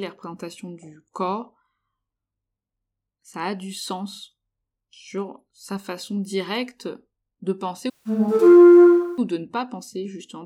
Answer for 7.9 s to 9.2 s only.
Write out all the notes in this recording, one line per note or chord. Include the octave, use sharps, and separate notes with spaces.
A3
G#3
A4
F4